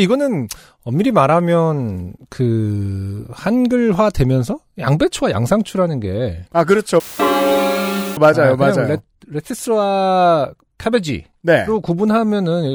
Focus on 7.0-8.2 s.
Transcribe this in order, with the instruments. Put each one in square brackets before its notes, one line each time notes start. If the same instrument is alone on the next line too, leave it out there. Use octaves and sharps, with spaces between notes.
[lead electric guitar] G3 [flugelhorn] C#4 [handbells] D4 [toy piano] F#4 G#4 F5